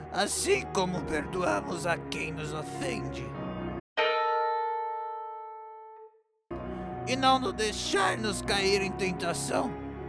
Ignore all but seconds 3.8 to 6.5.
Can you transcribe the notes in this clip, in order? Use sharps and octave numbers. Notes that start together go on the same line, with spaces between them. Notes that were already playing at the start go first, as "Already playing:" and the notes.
A4 A#4 D#5